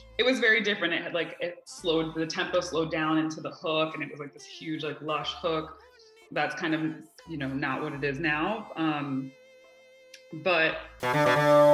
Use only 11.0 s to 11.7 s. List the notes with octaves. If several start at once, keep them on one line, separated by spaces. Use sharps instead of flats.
B2
D3
B2
D3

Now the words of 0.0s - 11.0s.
it was very different. It had like it slowed the tempo slowed down into the hook, and it was like this huge like lush hook. That's kind of you know not what it is now. Um, but